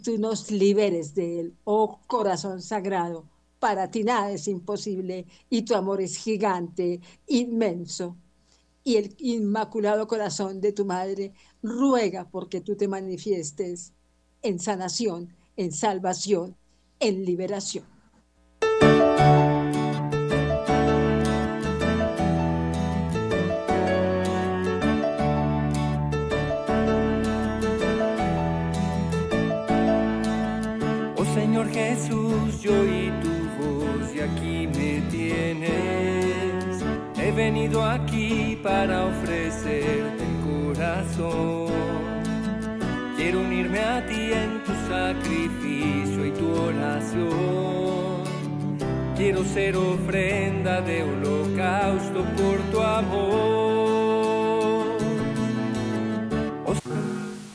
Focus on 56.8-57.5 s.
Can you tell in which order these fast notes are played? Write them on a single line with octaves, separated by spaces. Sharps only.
B2 D#3 G#3